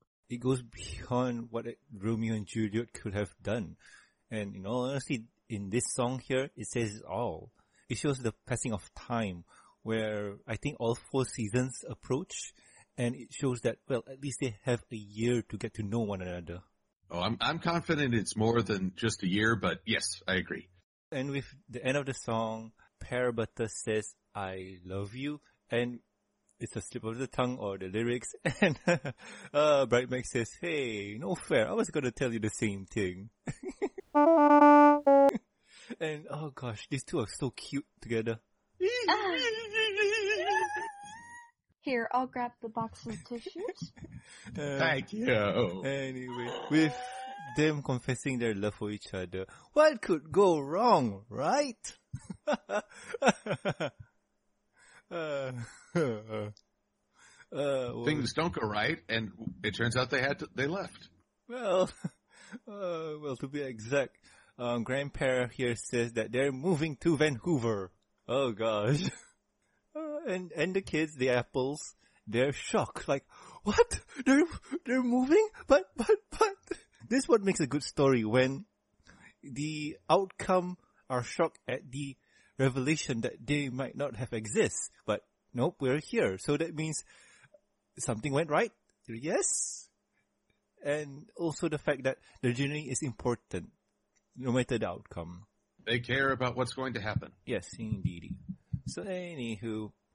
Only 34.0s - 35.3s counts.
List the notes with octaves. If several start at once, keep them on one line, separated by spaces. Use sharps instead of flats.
D4
E4
D4
D4
D4
C#4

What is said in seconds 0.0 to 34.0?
It goes beyond what Romeo and Juliet could have done. And in all honesty, in this song here, it says it all. It shows the passing of time where I think all four seasons approach and it shows that, well, at least they have a year to get to know one another. Oh, I'm I'm confident it's more than just a year, but yes, I agree. And with the end of the song, Pear says, I love you. And it's a slip of the tongue or the lyrics. And uh, Bright Mac says, hey, no fair. I was going to tell you the same thing.